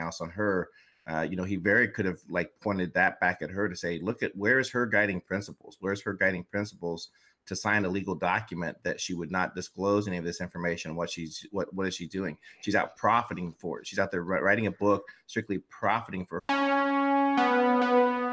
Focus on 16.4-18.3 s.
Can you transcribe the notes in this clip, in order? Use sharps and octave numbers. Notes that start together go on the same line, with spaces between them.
C#4
B3
B3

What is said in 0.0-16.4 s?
else on her, uh, you know, he very could have like pointed that back at her to say, look at where is her guiding principles? Where's her guiding principles to sign a legal document that she would not disclose any of this information. What she's what what is she doing? She's out profiting for it. She's out there writing a book strictly profiting for